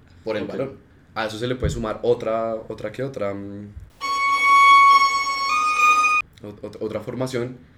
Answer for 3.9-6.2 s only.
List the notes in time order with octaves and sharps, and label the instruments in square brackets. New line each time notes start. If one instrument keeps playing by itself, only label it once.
[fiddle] C#6
C#6
C#6
D#6
D#6